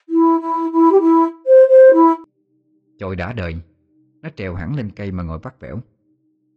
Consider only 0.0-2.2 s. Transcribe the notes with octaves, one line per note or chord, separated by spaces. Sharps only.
E4
E4
E4
G4
E4
C5
C5
E4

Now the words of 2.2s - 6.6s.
Chội đã đời, Nó trèo hẳn lên cây mà ngồi vắt vẻo.